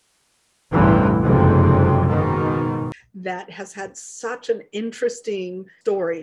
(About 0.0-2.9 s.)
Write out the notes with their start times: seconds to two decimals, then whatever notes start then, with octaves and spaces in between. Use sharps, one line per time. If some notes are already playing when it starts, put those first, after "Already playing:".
0.73 A1 E2 G2 C3 E3
1.23 F#1 F2 G#2 C3
2.05 G#2 B2 D#3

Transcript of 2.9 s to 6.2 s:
that has had such an interesting story.